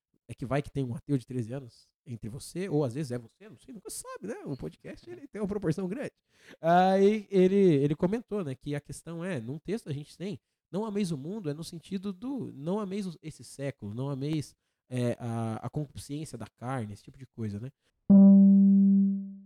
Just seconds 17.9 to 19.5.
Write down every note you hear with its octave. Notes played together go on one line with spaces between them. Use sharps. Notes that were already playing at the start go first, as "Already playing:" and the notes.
G3